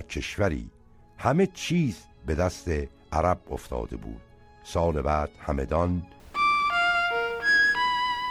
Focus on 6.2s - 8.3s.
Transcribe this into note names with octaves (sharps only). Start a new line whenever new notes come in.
D6
F5
A#4
G#6
B5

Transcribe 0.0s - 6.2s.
کشوری. همه چیز به دست عرب افتاده بود. سال بعد همدان،